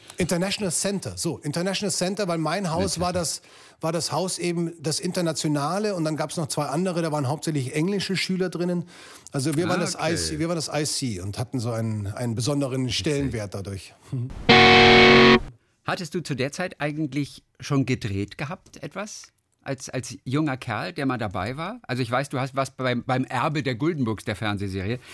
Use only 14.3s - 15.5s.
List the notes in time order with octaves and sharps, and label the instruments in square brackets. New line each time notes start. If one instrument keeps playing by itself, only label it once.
[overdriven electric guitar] A#3 F#4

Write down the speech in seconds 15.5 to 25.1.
Hattest du zu der Zeit eigentlich schon gedreht gehabt, etwas? Als, als junger Kerl, der mal dabei war? Also ich weiß, du hast was beim, beim Erbe der Guldenburgs, der Fernsehserie,